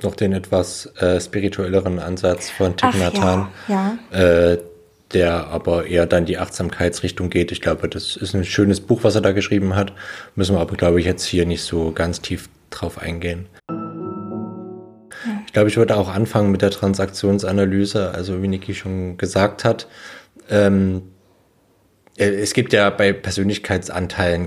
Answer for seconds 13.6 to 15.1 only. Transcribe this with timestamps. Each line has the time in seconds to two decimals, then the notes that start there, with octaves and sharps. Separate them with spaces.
13.69 A2 E3 E6
14.00 G#2 F#3
14.31 A2 F#3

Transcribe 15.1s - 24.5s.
Ja. Ich glaube, ich würde auch anfangen mit der Transaktionsanalyse. Also wie Niki schon gesagt hat, ähm, äh, es gibt ja bei Persönlichkeitsanteilen